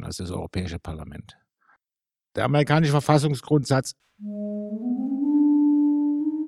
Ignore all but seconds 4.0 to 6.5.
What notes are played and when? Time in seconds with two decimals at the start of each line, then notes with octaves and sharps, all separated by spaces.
4.20 G#3
4.69 A3
4.82 B3
4.95 C4
5.07 C#4
5.20 D4
6.21 D#4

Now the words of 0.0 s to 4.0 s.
also das Europäische Parlament. Der amerikanische Verfassungsgrundsatz